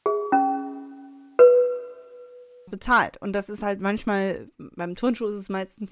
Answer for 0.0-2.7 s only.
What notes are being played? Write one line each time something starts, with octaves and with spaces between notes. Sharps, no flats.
G#4
C#4
B4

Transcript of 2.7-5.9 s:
bezahlt. Und das ist halt manchmal, beim Turnschuh ist es meistens